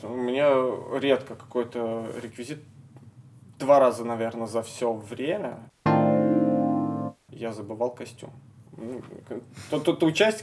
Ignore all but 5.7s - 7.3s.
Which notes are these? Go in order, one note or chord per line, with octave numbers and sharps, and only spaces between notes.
A2 D#3 C4 D4 F4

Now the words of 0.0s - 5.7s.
у меня редко какой-то реквизит. Два раза, наверное, за все время